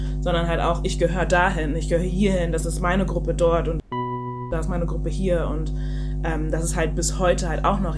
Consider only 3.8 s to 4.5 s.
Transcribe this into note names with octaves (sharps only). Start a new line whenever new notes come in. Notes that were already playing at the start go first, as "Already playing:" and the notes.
B2 B5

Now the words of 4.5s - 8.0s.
da ist meine Gruppe hier und ähm, das ist halt bis heute halt auch noch.